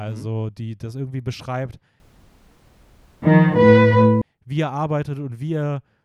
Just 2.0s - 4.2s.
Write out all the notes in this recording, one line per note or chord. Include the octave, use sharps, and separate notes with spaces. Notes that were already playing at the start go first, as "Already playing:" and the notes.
D#3 F3
A2 B4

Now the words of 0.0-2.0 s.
Also, die das irgendwie beschreibt,